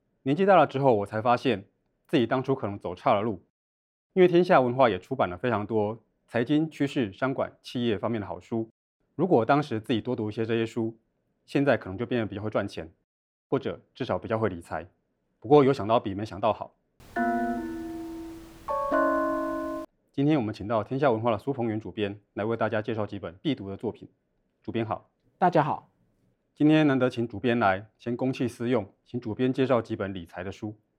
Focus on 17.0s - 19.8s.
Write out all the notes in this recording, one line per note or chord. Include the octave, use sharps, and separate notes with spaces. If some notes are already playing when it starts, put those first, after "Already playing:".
A#3 B3 F4 F5 F#6 A6
E4
C#5 D5 A5 C#6
C#4 E4 D#5 E5 C6 F#6